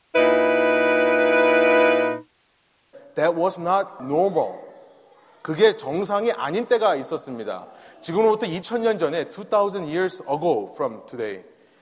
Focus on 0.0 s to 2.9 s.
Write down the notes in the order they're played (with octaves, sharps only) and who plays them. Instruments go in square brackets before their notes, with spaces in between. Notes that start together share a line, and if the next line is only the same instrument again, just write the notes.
[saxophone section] A#2 D#4 E4 B4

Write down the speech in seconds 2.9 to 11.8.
that was not normal. 그게 정상이 아닌 때가 있었습니다. 지금으로부터 2000년 전에 2000 years ago from today.